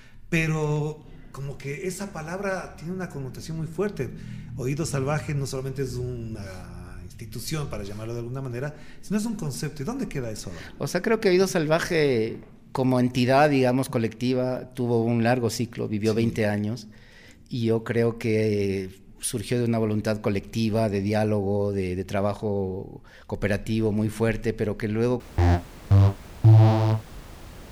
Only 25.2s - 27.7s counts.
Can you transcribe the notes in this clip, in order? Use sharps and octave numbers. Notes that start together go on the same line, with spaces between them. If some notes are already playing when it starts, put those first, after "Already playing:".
F2
G2
A2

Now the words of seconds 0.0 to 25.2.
pero como que esa palabra tiene una connotación muy fuerte. Oído salvaje no solamente es una institución, para llamarlo de alguna manera, sino es un concepto. ¿Y dónde queda eso? O sea, creo que Oído Salvaje, como entidad, digamos, colectiva, tuvo un largo ciclo, vivió 20 años, y yo creo que surgió de una voluntad colectiva, de diálogo, de, trabajo cooperativo muy fuerte, pero que luego